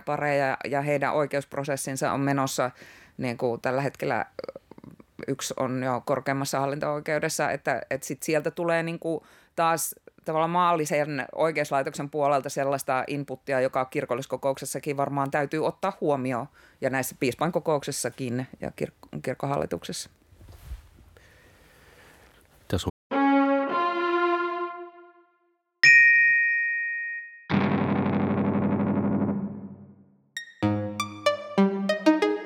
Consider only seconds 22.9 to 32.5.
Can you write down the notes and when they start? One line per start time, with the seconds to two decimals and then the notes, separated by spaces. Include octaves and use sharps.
23.11 C#4
23.72 F4
25.83 A#6 D7 D#7
27.51 C#2 G2
30.37 A#6
30.63 G#2
31.00 D6
31.26 D5
31.58 G3
31.89 D#5
32.06 D#4
32.22 G#4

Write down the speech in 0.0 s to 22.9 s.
pareja ja heidän oikeusprosessinsa on menossa niin kuin tällä hetkellä yksi on jo korkeammassa hallinto-oikeudessa, että, että sit sieltä tulee niin kuin taas tavallaan maallisen oikeuslaitoksen puolelta sellaista inputtia, joka kirkolliskokouksessakin varmaan täytyy ottaa huomioon ja näissä piispan kokouksessakin ja kir- kirkkohallituksessa. Tässä